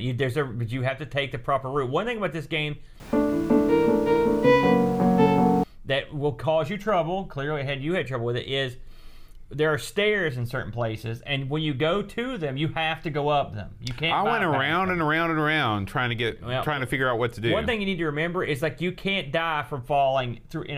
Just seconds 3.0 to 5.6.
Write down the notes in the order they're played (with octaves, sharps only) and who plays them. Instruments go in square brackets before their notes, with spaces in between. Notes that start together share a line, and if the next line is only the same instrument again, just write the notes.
[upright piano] A3 D4
E3
A3 D4
[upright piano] E3 [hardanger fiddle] A#4
[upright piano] A3 D4
[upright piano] E3 [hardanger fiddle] A#4
[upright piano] A3 D4
[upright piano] C#3 [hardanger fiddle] B4
[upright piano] F#3 A#3
C#3
F#3 A#3
[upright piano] C#3 [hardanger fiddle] A4
[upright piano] F#3 A#3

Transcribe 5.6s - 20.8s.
that will cause you trouble, clearly had you had trouble with it, is there are stairs in certain places, and when you go to them, you have to go up them. You can't. I went around them. and around and around trying to get, Well, trying to figure out what to do. One thing you need to remember is like you can't die from falling through in